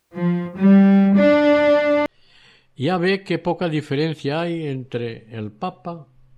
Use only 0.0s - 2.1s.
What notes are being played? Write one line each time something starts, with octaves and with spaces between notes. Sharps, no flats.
F3
G3
D4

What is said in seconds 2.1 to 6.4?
ya ve qué poca diferencia hay entre el Papa